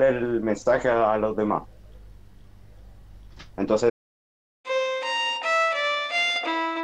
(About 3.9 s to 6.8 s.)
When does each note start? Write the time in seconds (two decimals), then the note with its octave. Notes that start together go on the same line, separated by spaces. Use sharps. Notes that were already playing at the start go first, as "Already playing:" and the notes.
4.66 C5
5.04 A#5
5.43 E5
5.73 D5
6.12 F5
6.45 E4